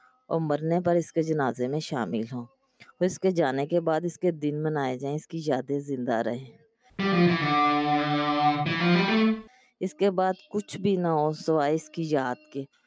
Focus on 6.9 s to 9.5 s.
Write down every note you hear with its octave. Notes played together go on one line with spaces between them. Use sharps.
G3
F3
E3
D3
E3
F3
G3
A3